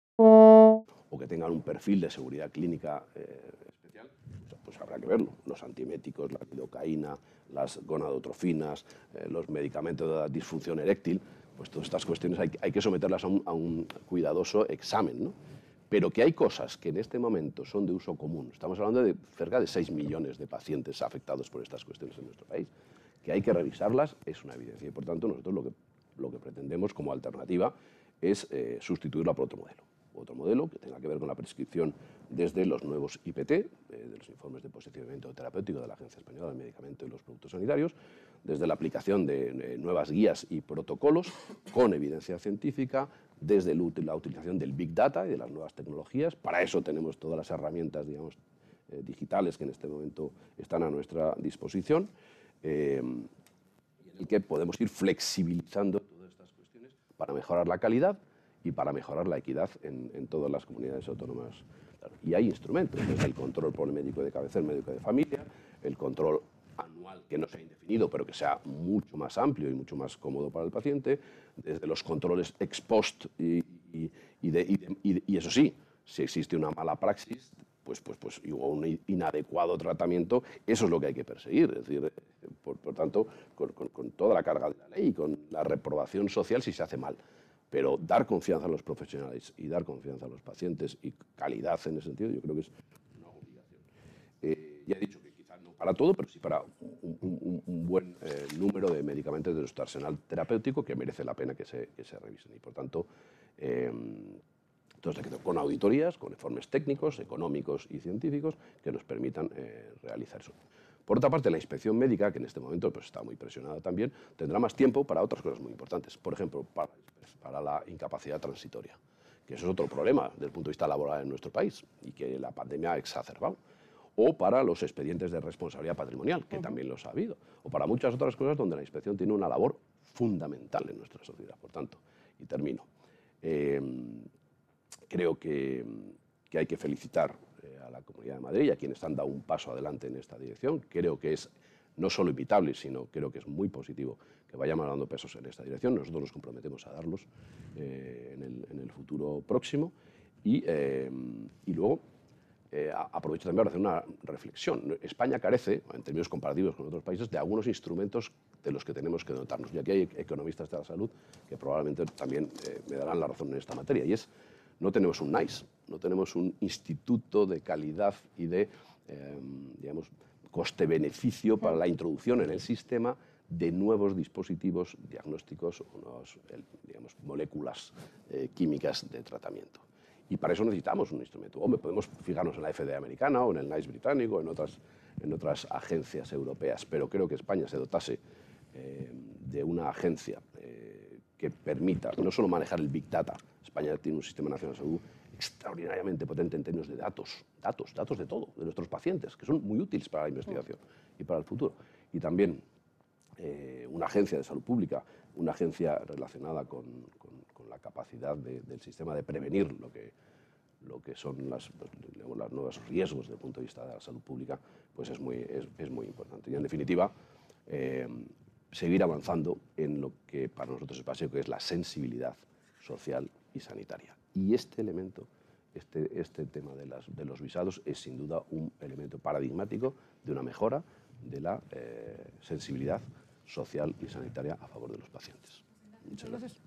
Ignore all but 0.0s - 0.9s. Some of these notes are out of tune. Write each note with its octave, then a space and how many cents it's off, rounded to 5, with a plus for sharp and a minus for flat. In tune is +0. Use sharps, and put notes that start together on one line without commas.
A3 +0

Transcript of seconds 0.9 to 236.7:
o que tengan un perfil de seguridad clínica eh, especial, pues, pues, habrá que verlo. Los antieméticos, la lidocaína, las gonadotrofinas, los medicamentos de disfunción eréctil, pues todas estas cuestiones hay, hay que someterlas a un, a un cuidadoso examen, ¿no? Pero que hay cosas que en este momento son de uso común. Estamos hablando de cerca de 6 millones de pacientes afectados por estas cuestiones en nuestro país. Que hay que revisarlas es una evidencia y por tanto nosotros lo que, lo que pretendemos como alternativa es eh, sustituirla por otro modelo. Otro modelo que tenga que ver con la prescripción desde los nuevos IPT, eh, de los informes de posicionamiento terapéutico de la Agencia Española del Medicamento y los Productos Sanitarios, desde la aplicación de nuevas guías y protocolos con evidencia científica, desde la utilización del Big Data y de las nuevas tecnologías. Para eso tenemos todas las herramientas digamos, eh, digitales que en este momento están a nuestra disposición, eh, en el que podemos ir flexibilizando todas estas cuestiones para mejorar la calidad y para mejorar la equidad en, todas las comunidades autónomas. Y hay instrumentos, desde el control por el médico de cabecera, médico de familia, el control anual que no sea indefinido, pero que sea mucho más amplio y mucho más cómodo para el paciente, desde los controles ex post y, y, eso sí, si existe una mala praxis, pues, pues, pues, o un inadecuado tratamiento, eso es lo que hay que perseguir. Es decir, por, por tanto, con, con, toda la carga de la ley y con la reprobación social si se hace mal. Pero dar confianza a los profesionales y dar confianza a los pacientes y calidad en ese sentido, yo creo que es una obligación. Eh, ya he dicho que para todo, pero sí para un, buen eh, número de medicamentos de nuestro arsenal terapéutico que merece la pena que se, que se revisen. Y por tanto, eh, con auditorías, con informes técnicos, económicos y científicos que nos permitan eh, realizar eso. Por otra parte, la inspección médica, que en este momento pues, está muy presionada también, tendrá más tiempo para otras cosas muy importantes. Por ejemplo, para, para la incapacidad transitoria, que eso es otro problema desde el punto de vista laboral en nuestro país y que la pandemia ha exacerbado o para los expedientes de responsabilidad patrimonial, que también los ha habido, o para muchas otras cosas donde la inspección tiene una labor fundamental en nuestra sociedad. Por tanto, y termino, em, creo que, hay que felicitar eh, a la Comunidad de Madrid y a quienes han dado un paso adelante en esta dirección. Creo que es no solo invitable, sino creo que es muy positivo que vayamos dando pesos en esta dirección. Nosotros nos comprometemos a darlos eh, en, el, futuro próximo. Y, em, y luego eh, aprovecho también para hacer una reflexión. España carece, en términos comparativos con otros países, de algunos instrumentos de los que tenemos que dotarnos. Y aquí hay economistas de la salud que probablemente también eh, me darán la razón en esta materia. Y es, no tenemos un NICE, no tenemos un instituto de calidad y de, em, digamos, coste-beneficio para la introducción en el sistema de nuevos dispositivos diagnósticos o digamos, moléculas eh, químicas de tratamiento. Y para eso necesitamos un instrumento. Hombre, podemos fijarnos en la FDA americana o en el NICE británico, en otras, en otras agencias europeas, pero creo que España se dotase eh, de una agencia eh, que permita no solo manejar el Big Data, España tiene un sistema nacional de salud extraordinariamente potente en términos de datos, datos, datos de todo, de nuestros pacientes, que son muy útiles para la investigación y para el futuro. Y también eh, una agencia de salud pública, una agencia relacionada con, la capacidad del sistema de prevenir lo que, lo que son las, los, nuevos riesgos desde el punto de vista de la salud pública, pues es muy, es, muy importante. Y en definitiva, eh, seguir avanzando en lo que para nosotros es básico, que es la sensibilidad social y sanitaria. Y este elemento, este, este tema de, las, de los visados es sin duda un elemento paradigmático de una mejora de la eh, sensibilidad social y sanitaria a favor de los pacientes. Muchas gracias.